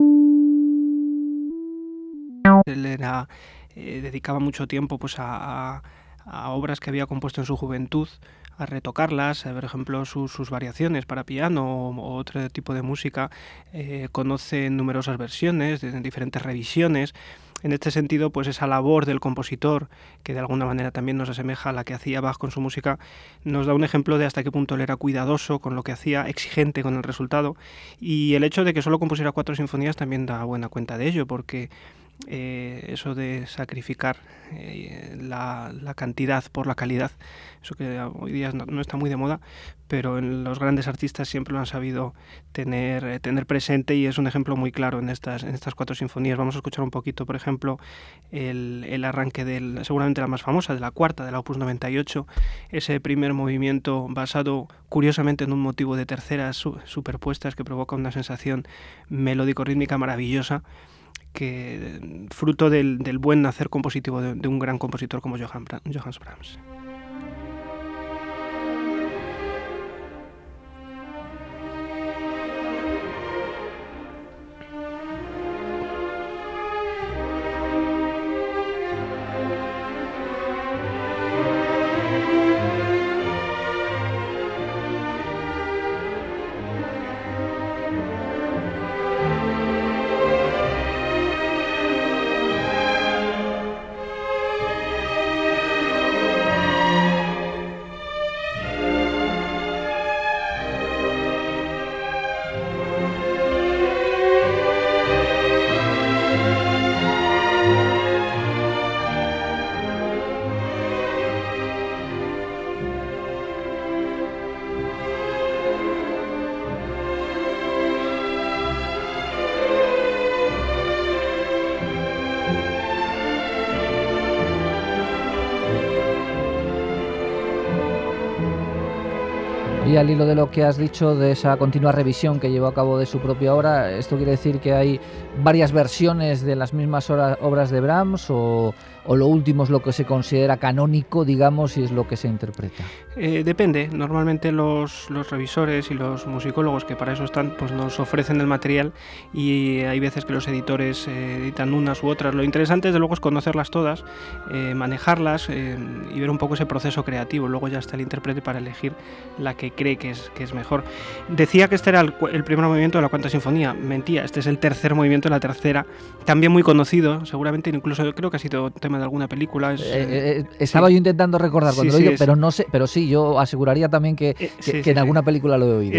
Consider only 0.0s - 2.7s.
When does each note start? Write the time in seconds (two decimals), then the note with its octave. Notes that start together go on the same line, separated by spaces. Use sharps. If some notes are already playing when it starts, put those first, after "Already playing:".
Already playing: D4
1.50 E4
2.13 D4
2.29 B3
2.45 G3